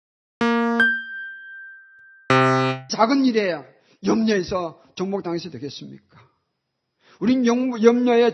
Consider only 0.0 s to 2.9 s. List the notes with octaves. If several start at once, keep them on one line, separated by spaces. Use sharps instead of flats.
A#3
G6
C3